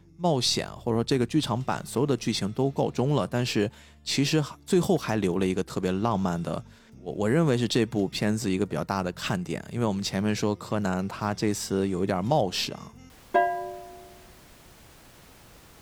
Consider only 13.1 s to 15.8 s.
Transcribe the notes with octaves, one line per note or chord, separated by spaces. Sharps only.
F#4 D5 F5 B5